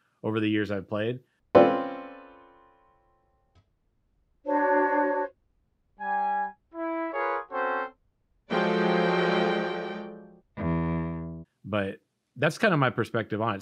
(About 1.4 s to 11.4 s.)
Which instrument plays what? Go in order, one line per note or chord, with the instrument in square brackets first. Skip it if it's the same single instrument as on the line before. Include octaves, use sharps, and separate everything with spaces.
[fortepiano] C4 C#4 F4 A4 B4 D5
[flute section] D4 F#4 C5 C#5
[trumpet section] G3 G#5
E4
F4 G#4 A#4 B4 C#5
C4 C#4 F#4 A4 C5
[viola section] F3 F#3 G#3 A4 D5 G5
[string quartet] E2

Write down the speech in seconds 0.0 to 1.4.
over the years I've played.